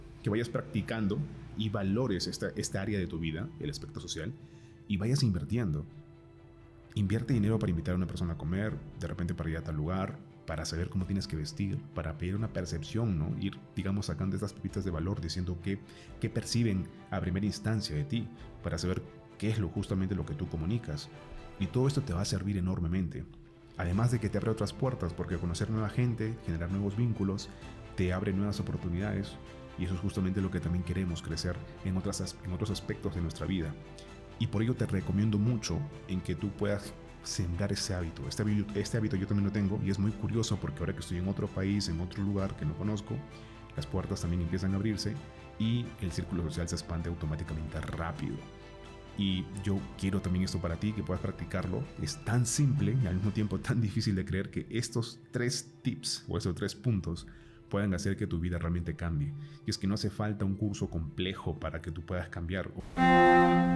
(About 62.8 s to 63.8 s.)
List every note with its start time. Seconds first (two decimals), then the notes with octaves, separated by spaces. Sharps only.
62.97 F3 C4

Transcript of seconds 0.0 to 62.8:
que vayas practicando y valores esta, esta área de tu vida, el aspecto social, y vayas invirtiendo. Invierte dinero para invitar a una persona a comer, de repente para ir a tal lugar, para saber cómo tienes que vestir, para pedir una percepción, ¿no? Ir, digamos, sacando estas pepitas de valor, diciendo qué, qué perciben a primera instancia de ti, para saber qué es lo justamente lo que tú comunicas. Y todo esto te va a servir enormemente. Además de que te abre otras puertas, porque conocer nueva gente, generar nuevos vínculos, te abre nuevas oportunidades. Y eso es justamente lo que también queremos, crecer en, otras, en otros aspectos de nuestra vida. Y por ello te recomiendo mucho en que tú puedas sembrar ese hábito. Este, este hábito yo también lo tengo y es muy curioso porque ahora que estoy en otro país, en otro lugar que no conozco, las puertas también empiezan a abrirse y el círculo social se expande automáticamente rápido. Y yo quiero también esto para ti, que puedas practicarlo. Es tan simple y al mismo tiempo tan difícil de creer que estos tres tips o estos tres puntos puedan hacer que tu vida realmente cambie. Y es que no hace falta un curso complejo para que tú puedas cambiar o